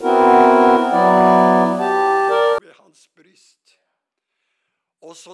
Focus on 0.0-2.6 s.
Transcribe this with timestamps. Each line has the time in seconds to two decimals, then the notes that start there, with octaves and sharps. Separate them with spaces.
0.01 B3 C4 E4 F#4 A#4
0.92 F#3 B3 E4 D5
1.79 G4 A5
2.30 A#4 D5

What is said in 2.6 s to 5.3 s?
ved hans bryst. Også